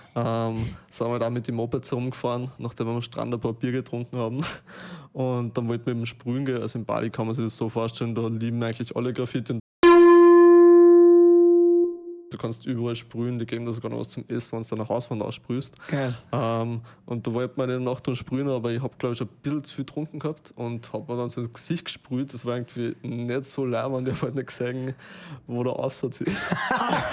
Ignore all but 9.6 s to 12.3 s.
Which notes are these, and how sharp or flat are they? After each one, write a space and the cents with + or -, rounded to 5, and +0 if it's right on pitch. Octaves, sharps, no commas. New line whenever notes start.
F4 -15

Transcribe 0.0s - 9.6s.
ähm, sind wir da mit den Mopeds rumgefahren, nachdem wir am Strand ein paar Bier getrunken haben. Und dann wollten wir eben sprühen gehen. Also in Bali kann man sich das so vorstellen, da lieben eigentlich alle Graffiti und